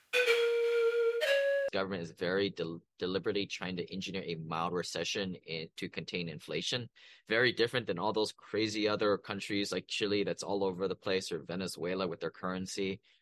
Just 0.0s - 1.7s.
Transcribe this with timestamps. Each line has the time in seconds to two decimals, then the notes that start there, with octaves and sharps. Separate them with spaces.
0.14 B4
0.26 A#4
1.21 D#5
1.26 C#5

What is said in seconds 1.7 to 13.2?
government is very de- deliberately trying to engineer a mild recession in, to contain inflation. Very different than all those crazy other countries like Chile that's all over the place or Venezuela with their currency.